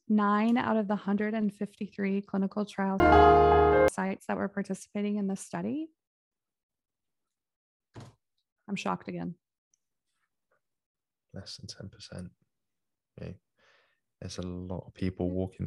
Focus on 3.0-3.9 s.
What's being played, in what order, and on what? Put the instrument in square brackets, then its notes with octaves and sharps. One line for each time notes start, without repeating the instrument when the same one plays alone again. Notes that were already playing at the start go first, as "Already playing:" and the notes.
Already playing: [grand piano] D#2 D#3 G#3 F4
G#4
G#4
C5